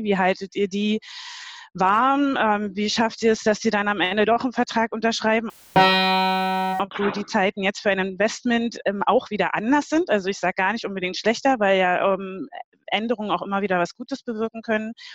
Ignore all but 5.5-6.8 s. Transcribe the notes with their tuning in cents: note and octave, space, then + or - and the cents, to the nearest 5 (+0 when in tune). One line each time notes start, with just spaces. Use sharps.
F#3 +30